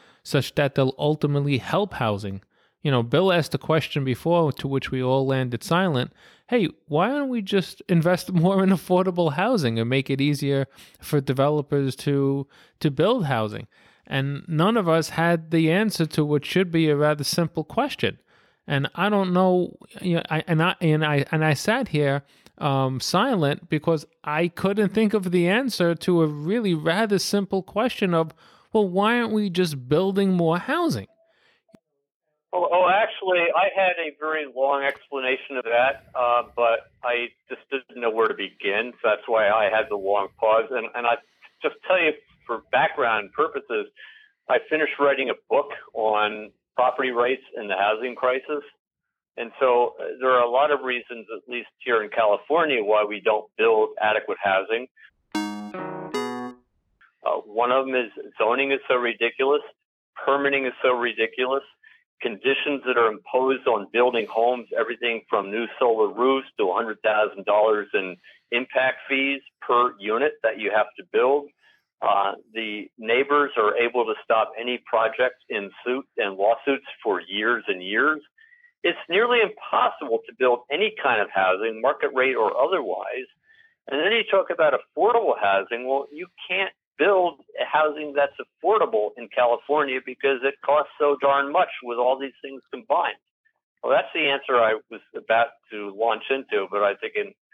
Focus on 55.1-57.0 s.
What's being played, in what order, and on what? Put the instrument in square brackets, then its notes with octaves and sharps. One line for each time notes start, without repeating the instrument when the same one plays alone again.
[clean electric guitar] G#2 [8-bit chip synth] D#4
[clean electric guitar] D#3 F#3
[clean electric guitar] B2 [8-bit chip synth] G#4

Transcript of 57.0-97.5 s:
Uh, one of them is zoning is so ridiculous, permitting is so ridiculous, conditions that are imposed on building homes, everything from new solar roofs to $100,000 in impact fees per unit that you have to build. Uh, the neighbors are able to stop any project in suit and lawsuits for years and years. It's nearly impossible to build any kind of housing, market rate or otherwise. And then you talk about affordable housing. Well, you can't build housing that's affordable in California because it costs so darn much with all these things combined. Well, that's the answer I was about to launch into, but I think in